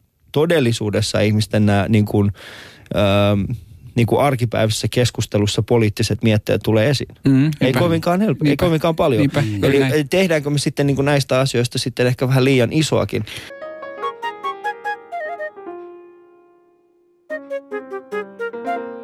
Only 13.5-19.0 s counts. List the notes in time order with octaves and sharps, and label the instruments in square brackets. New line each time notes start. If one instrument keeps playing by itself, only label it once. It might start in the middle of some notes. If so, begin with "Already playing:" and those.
Already playing: [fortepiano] C#5
D#5
C#5
G#4
[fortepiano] A#4 [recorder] C#6
[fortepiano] G#4 [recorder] A#5
[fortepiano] G4 [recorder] C#6
[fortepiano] A#4 [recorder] G#5
[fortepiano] A#4 [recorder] G#5
[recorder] F5
D#5
[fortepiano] G#4 [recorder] F5
[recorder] D#5
[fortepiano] G4
F4
[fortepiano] C#4 [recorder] D#5
[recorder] C#5
[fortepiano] C4 [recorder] G#4
[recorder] G4
[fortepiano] G3 [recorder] G#4
[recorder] A#4
[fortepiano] A#3
[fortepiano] C4 [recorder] F5
[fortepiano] A#3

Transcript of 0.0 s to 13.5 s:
todellisuudessa ihmisten nämä niin kuin, öö, niin kuin arkipäiväisessä keskustelussa poliittiset mietteet tulee esiin. Mm, ei kovinkaan helppo, ei kovinkaan paljon. Niinpä, Eli näin. tehdäänkö me sitten niin kuin näistä asioista sitten ehkä vähän liian isoakin,